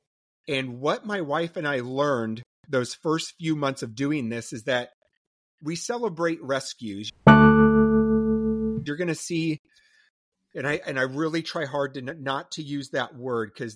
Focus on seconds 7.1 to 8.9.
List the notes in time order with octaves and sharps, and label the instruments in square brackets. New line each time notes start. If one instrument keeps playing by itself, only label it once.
[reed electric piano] D2 A3 A4 D6 F#6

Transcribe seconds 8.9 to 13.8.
You're going to see and I and I really try hard to n- not to use that word because